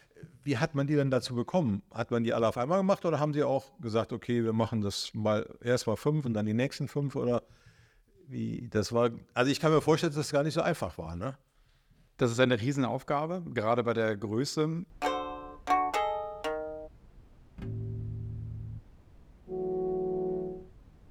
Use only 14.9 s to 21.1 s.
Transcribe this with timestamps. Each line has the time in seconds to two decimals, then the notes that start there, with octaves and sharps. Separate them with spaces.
15.02 D3 F#4 A4 C5
15.67 D3 F#4
15.94 G#4 A4 D#5
16.44 D#3
17.58 A1 D#2
19.49 E3 F#3 A3 F#4